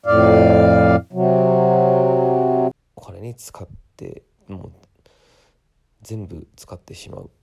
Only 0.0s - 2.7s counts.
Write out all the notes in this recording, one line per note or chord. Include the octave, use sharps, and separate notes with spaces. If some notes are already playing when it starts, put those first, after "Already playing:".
F2 A2 D5 F5
C3 F#3